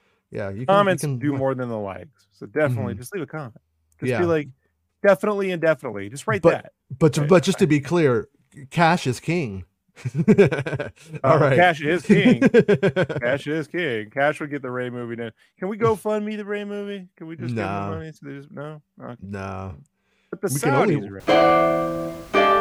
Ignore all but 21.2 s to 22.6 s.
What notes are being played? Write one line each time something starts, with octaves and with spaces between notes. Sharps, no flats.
E2 E4 C5 D5 F#5
G#3 G4 A4 D5 F5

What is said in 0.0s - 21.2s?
yeah. You can, you comments can- do more than the likes. So definitely Mhm. just leave a comment. Just Yeah. be like, definitely and definitely. Just write But- that. But Right. but just to be clear, cash is king. All Uh, right, Cash is king. Cash is king. Cash would get the Rey movie done. Can we go fund me the Rey movie? Can we just give them No. money? So they just no. Okay. no, But the we can only Rey.